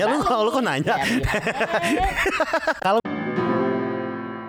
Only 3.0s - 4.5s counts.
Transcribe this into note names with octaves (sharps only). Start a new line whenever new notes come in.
A1 G2
B2
A2 F3
C3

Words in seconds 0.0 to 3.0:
lu, kok lu kok nanya? Ya? Kalau